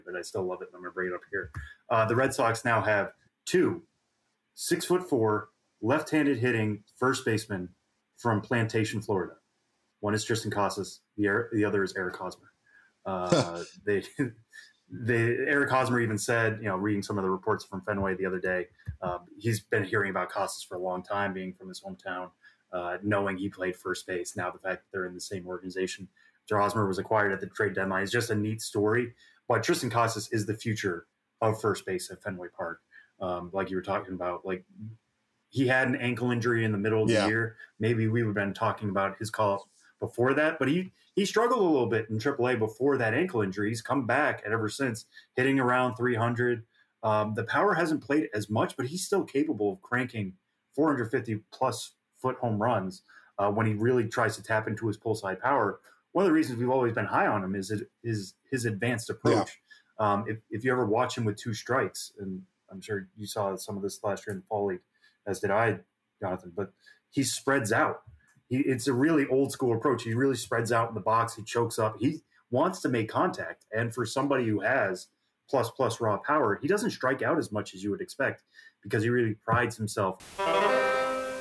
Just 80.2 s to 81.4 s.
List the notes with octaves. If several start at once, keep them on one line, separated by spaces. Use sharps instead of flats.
G3
E3
G3
G#3
C4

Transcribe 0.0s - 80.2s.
but I still love it. And I'm going to bring it up here. Uh, the Red Sox now have two six foot four left-handed hitting first baseman from Plantation, Florida. One is Triston Casas. The the other is Eric Hosmer. Uh, they, they Eric Hosmer even said, you know, reading some of the reports from Fenway the other day, uh, he's been hearing about Casas for a long time, being from his hometown, uh, knowing he played first base. Now the fact that they're in the same organization, Joe Hosmer was acquired at the trade deadline is just a neat story. But Triston Casas is the future of first base at Fenway Park. Um, like you were talking about, like he had an ankle injury in the middle of yeah. the year. Maybe we would have been talking about his call up before that, but he he struggled a little bit in AAA before that ankle injury. He's come back and ever since, hitting around 300. Um, the power hasn't played as much, but he's still capable of cranking 450 plus foot home runs uh, when he really tries to tap into his pull side power. One of the reasons we've always been high on him is it, is his advanced approach. Yeah. Um, if, if you ever watch him with two strikes, and I'm sure you saw some of this last year in the fall league, as did I, Jonathan. But he spreads out. He, it's a really old school approach. He really spreads out in the box. He chokes up. He wants to make contact. And for somebody who has plus plus raw power, he doesn't strike out as much as you would expect because he really prides himself